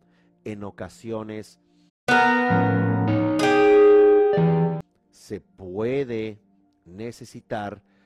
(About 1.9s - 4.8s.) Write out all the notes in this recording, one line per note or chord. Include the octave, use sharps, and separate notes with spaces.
B3 A#4
A2 F3 C#4
D#4 C#5
G4 G#4
E3 D5